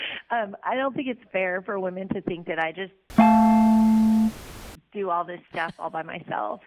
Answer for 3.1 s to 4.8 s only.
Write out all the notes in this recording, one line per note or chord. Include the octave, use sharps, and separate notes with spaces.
A3 F5 G#5 A5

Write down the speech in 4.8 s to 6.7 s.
do all this stuff all by myself.